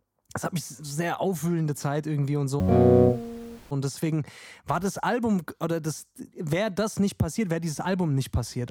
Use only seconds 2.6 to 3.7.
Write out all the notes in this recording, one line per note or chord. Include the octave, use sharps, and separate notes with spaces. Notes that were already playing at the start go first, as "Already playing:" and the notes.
Already playing: F#2
B2 A#3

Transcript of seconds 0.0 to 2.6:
das hat mich sehr aufwühlende Zeit irgendwie und so.